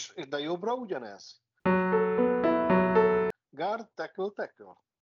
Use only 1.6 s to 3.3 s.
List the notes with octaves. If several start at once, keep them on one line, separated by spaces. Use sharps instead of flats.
F#3
A4
B3
E4
F#3
A4